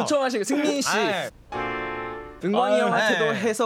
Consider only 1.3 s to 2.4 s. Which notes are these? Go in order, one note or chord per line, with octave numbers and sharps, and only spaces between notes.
A#2 C4 D4 F4 F#4 A4 G#5